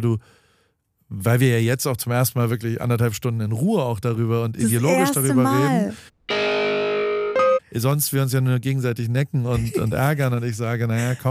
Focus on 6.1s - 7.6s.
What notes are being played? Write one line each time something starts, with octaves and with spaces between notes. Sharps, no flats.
G#4 A#4 D#5
C5 D#6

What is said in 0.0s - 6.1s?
du, weil wir ja jetzt auch zum ersten Mal wirklich anderthalb Stunden in Ruhe auch darüber und Das ideologisch darüber Mal. reden.